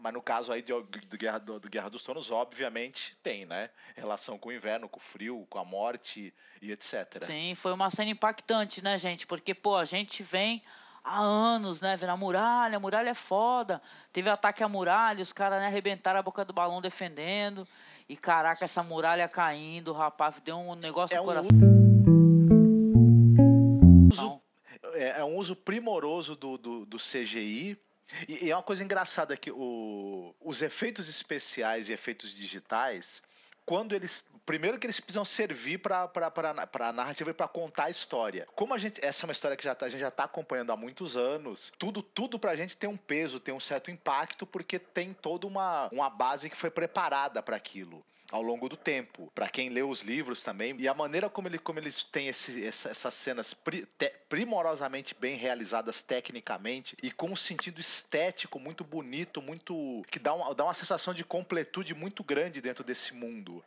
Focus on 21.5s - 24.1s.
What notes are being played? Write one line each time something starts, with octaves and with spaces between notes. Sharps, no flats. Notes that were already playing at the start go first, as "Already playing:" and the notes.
Already playing: A2
G3
E3
A3
A#2
C#4
F2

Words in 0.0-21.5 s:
Mas no caso aí do, do, Guerra, do, do, Guerra dos Tronos, obviamente tem, né? Relação com o inverno, com o frio, com a morte e etc. Sim, foi uma cena impactante, né, gente? Porque, pô, a gente vem há anos, né? Vendo a muralha, a muralha é foda. Teve ataque à muralha, os caras né, arrebentaram a boca do balão defendendo. E caraca, essa muralha caindo, rapaz, deu um negócio é no coração.